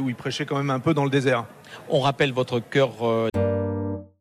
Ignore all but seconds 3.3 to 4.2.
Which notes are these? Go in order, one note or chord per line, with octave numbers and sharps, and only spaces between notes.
G2 A#3 D4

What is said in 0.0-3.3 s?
où ils prêchaient quand même un peu dans le désert. On rappelle votre cœur euh,